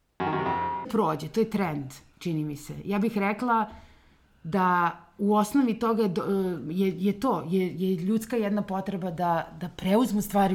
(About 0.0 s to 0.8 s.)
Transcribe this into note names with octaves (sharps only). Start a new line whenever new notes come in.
F#2
D#3
F#2
C3
F2